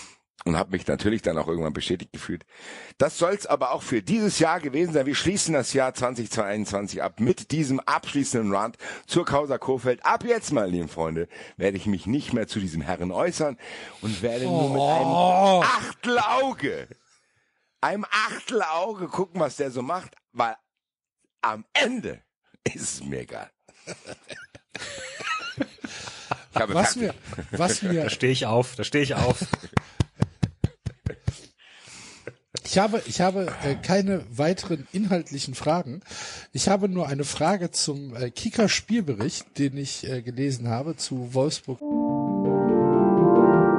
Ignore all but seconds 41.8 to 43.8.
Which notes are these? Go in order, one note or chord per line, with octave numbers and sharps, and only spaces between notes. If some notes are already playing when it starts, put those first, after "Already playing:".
Already playing: D4
A#3
C#3
G3
C#3 G4 A#4
A#3
F4 A4
C#3
E4 G4
G3
E3 F4 A4
A#3 G4 A#4
E3 G4 A#4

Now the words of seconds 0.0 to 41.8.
und habe mich natürlich dann auch irgendwann bestätigt gefühlt. Das soll's aber auch für dieses Jahr gewesen sein. Wir schließen das Jahr 2021 ab mit diesem abschließenden Rand zur Causa Kofeld. Ab jetzt, meine lieben Freunde, werde ich mich nicht mehr zu diesem Herren äußern und werde nur mit einem Oh. Achtelauge, einem Achtelauge gucken, was der so macht, weil am Ende ist es mir egal. Ich habe Was fertig. mir, was mir, Da stehe ich auf, da stehe ich auf. ich habe, ich habe äh, keine weiteren inhaltlichen Fragen. Ich habe nur eine Frage zum äh, Kicker-Spielbericht, den ich äh, gelesen habe zu Wolfsburg